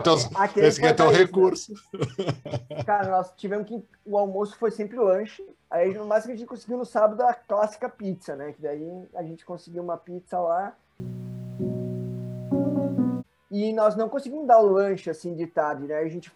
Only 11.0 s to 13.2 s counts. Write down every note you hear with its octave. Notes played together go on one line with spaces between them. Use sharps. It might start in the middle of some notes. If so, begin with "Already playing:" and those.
Already playing: B2 F#3
B2 F#3
B2 F#3 C#4
D4
C#4
B3